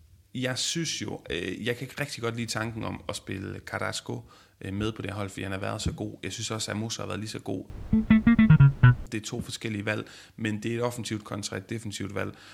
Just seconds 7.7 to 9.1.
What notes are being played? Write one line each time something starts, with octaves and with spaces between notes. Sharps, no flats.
A3
A3
A#3
A3
D#3
C#3
B2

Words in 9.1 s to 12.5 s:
Det er to forskellige valg, men det er et offensivt kontra et defensivt valg.